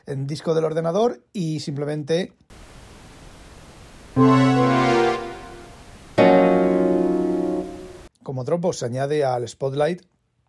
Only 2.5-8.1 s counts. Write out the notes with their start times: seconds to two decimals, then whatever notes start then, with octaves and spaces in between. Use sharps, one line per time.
4.16 C3 A4 C#5 E5 F#5 C6
4.54 A#3 F4 G4 B4 F#5 C6
6.18 F3 F#3 A#3 C#4 D#4 F4